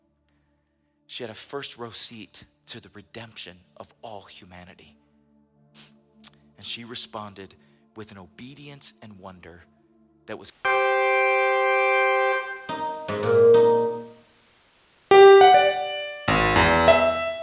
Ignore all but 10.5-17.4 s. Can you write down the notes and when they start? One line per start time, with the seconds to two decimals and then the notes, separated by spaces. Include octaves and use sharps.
10.65 G4 C5 G5 D6
12.69 D#4
13.08 G#2
13.23 A#2
13.54 D#4
15.11 G4
15.41 F#5
15.54 D5
16.28 G#1
16.56 E2
16.88 E5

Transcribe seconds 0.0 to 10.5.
She had a first row seat to the redemption of all humanity. And she responded with an obedience and wonder that was